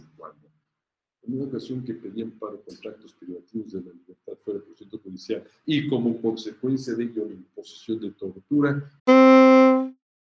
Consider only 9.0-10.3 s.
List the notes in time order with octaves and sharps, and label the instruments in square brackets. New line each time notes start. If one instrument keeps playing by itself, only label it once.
[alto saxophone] C4